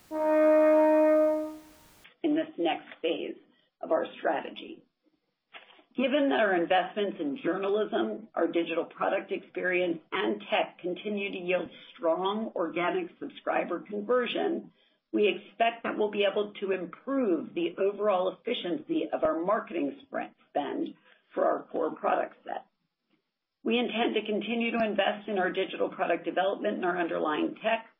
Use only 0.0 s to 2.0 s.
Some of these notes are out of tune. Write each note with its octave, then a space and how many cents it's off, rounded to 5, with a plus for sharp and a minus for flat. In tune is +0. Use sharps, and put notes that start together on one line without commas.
D#4 -15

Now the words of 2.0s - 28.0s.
in this next phase of our strategy. Given that our investments in journalism, our digital product experience, and tech continue to yield strong organic subscriber conversion, we expect that we'll be able to improve the overall efficiency of our marketing spend for our core product set. We intend to continue to invest in our digital product development and our underlying tech,